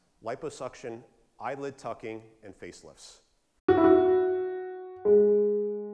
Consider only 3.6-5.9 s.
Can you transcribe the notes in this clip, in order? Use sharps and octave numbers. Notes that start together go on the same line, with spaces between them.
F#4
E4
F#4
G#3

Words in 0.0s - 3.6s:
liposuction, eyelid tucking, and facelifts.